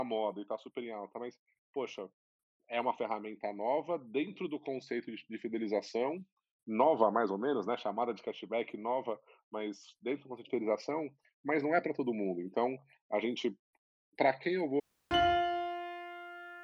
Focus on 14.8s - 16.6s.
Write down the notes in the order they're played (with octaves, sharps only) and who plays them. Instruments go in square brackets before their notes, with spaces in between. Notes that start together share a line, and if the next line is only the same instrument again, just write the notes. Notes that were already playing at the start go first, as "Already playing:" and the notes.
[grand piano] F4 F#7